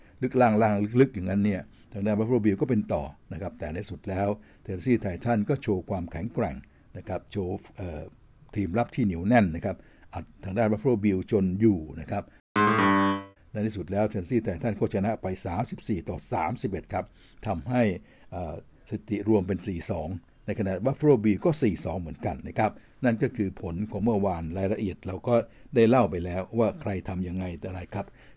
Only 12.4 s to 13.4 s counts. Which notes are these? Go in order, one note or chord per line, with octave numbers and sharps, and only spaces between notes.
G#2
A2
G2